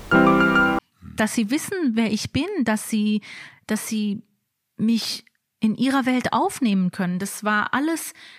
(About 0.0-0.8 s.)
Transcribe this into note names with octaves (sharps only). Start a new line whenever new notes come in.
E3 G3 C4 E4 F6
D6
F6
F6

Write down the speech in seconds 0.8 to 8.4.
dass sie wissen, wer ich bin, dass sie, dass sie mich in ihrer Welt aufnehmen können. Das war alles